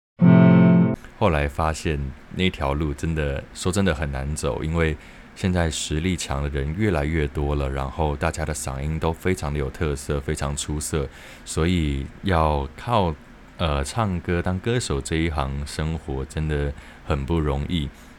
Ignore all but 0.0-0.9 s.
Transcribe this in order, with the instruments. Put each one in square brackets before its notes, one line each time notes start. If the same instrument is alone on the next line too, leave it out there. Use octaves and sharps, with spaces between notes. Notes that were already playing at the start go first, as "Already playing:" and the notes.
[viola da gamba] A2 C3 [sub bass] F3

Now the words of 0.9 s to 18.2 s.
后来发现那条路真的说真的很难走，因为现在实力强的人越来越多了，然后大家的嗓音都非常的有特色，非常出色，所以要靠呃唱歌当歌手这一行生活真的很不容易。